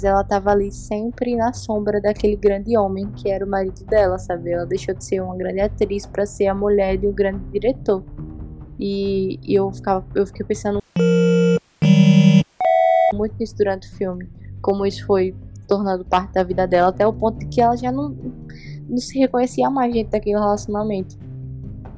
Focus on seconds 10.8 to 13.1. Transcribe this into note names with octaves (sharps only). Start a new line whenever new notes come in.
F3 A#4
D#3 F#3 G3
E5 F#5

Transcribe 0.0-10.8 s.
ela tava ali sempre na sombra daquele grande homem que era o marido dela, sabe? Ela deixou de ser uma grande atriz para ser a mulher de um grande diretor. E, e eu, ficava, eu fiquei pensando